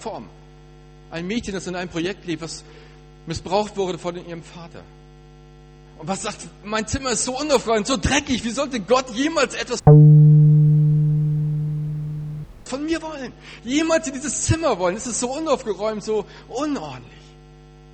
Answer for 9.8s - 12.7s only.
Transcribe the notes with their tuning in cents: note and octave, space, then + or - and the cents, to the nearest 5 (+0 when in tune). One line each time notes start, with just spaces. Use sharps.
D3 +45